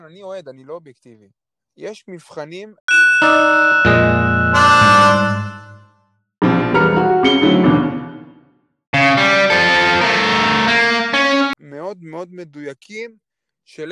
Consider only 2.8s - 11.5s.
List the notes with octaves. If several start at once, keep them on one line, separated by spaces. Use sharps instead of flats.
F#6 E7
D#4 D5 E6
F2 A#2 G#3 D#5
D4 C5 D5
G#2 G3
A#1 B2 F3 C4
E1 G3 B4 A#5 F6 C#7
F#4
C#2 C#3 C#7 G7
D3 D#3 F#3 A3 C4 E4
A1 D#2 B2 D3
C#3
G3
F3 A4
A3 A#4
A#3
C#4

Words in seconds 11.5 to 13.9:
מאוד מאוד מדויקים של